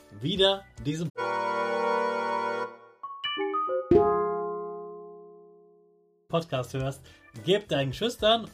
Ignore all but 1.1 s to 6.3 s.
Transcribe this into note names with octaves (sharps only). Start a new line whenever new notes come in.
A#2 G3 A#4 B4 C#6
C#6
D6 A6 D7 F#7
D#4 G4 G#5 C#7
D#6
F#4 C5
F4 G#4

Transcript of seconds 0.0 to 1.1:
wieder diesen